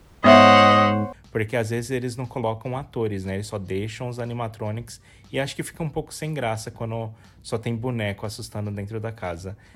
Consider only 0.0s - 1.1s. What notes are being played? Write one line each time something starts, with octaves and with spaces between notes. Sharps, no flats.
G#2 B3 C5 C#5 D#5 E5 F#5